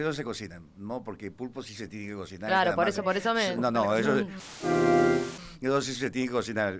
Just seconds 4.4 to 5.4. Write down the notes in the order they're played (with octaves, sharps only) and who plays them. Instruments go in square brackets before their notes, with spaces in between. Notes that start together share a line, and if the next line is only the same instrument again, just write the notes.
[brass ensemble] E2 C3 D#4 F4 G4 F5